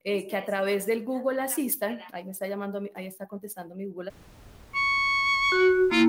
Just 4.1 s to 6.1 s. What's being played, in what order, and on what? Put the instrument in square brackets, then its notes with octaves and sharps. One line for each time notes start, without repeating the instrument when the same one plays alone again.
[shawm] C#6
[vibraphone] F#4
[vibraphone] A#3 E4 [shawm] F4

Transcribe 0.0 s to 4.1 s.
que a través del Google Assistant, ahí me está llamando, ahí está contestando mi Google